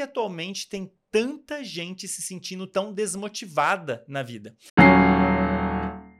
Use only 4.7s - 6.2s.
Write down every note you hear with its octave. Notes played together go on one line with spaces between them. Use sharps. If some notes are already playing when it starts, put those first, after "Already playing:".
D#1 F#3 C#4 C7